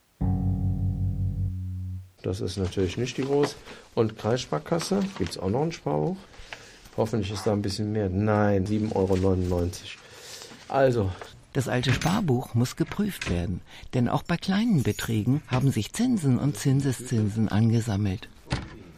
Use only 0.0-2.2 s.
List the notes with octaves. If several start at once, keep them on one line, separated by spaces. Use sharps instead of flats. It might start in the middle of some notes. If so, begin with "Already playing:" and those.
G1 F#2 C3